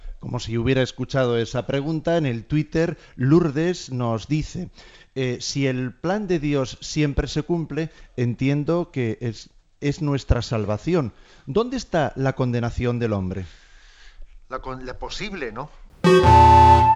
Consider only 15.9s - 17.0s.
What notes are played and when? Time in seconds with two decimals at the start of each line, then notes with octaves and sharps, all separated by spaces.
16.04 F3 F#4 C5
16.23 E2 A#2 A5